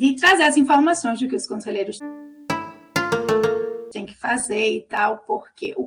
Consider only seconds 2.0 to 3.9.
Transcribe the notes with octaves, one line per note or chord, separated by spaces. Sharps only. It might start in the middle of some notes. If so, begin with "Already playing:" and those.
Already playing: D4
E4
F4
A#3
A3
A#3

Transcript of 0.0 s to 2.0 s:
de trazer as informações do que os conselheiros